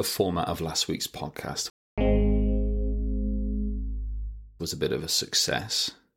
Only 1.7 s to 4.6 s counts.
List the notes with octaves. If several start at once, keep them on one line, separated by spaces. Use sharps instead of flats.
G#1 G#3 C4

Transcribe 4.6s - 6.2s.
was a bit of a success.